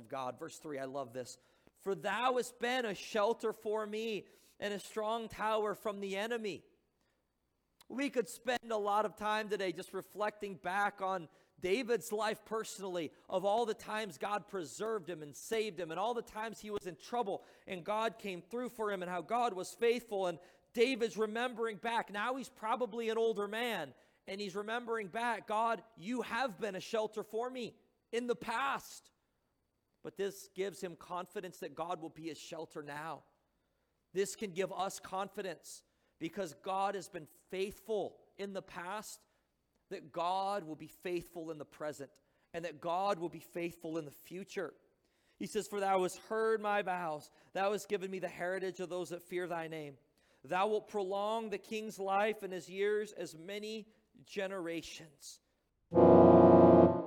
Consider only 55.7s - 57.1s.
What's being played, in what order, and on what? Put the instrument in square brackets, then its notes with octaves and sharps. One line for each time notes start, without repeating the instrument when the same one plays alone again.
[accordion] F#2 B2 E3 F3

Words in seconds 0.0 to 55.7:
of God. Verse 3, I love this. For thou hast been a shelter for me and a strong tower from the enemy. We could spend a lot of time today just reflecting back on David's life personally, of all the times God preserved him and saved him, and all the times he was in trouble and God came through for him, and how God was faithful. And David's remembering back. Now he's probably an older man, and he's remembering back God, you have been a shelter for me in the past. But this gives him confidence that God will be his shelter now. This can give us confidence because God has been faithful in the past, that God will be faithful in the present, and that God will be faithful in the future. He says, For thou hast heard my vows, thou hast given me the heritage of those that fear thy name. Thou wilt prolong the king's life and his years as many generations.